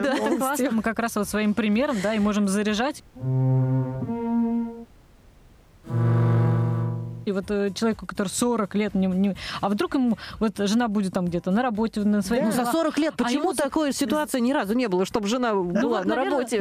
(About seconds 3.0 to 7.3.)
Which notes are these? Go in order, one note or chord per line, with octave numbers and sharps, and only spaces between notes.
C3
A#3
A#2 E3